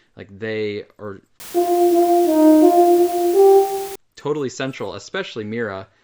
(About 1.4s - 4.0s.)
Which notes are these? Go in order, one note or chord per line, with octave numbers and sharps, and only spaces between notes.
F4
F4
D#4
F4
F4
G4